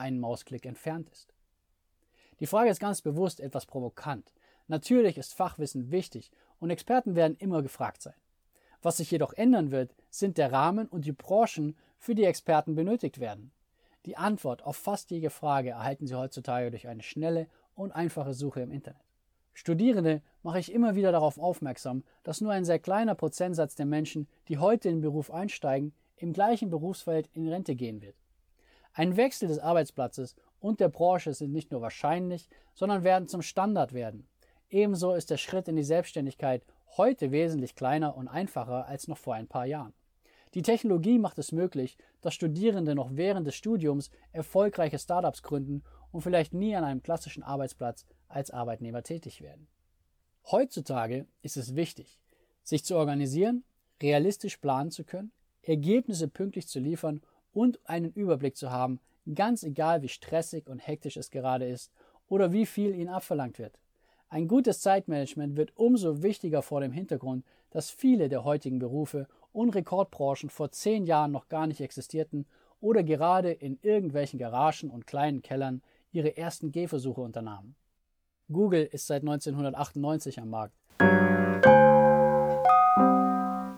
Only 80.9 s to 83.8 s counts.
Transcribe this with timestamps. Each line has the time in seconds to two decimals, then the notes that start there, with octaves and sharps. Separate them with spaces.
81.00 G2 F#3 G#6
81.63 D2 C5 G#5 G6
82.65 F#5 D#6
82.97 G3 C4